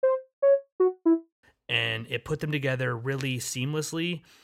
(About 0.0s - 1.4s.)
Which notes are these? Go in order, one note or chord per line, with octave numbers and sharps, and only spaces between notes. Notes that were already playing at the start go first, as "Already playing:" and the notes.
C5
C#5
F#4
E4